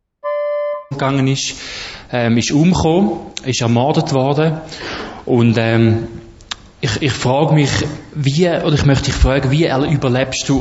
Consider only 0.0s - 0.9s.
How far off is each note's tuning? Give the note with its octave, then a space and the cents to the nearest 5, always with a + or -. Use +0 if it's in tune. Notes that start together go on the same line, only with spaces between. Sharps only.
D5 +0 C6 -25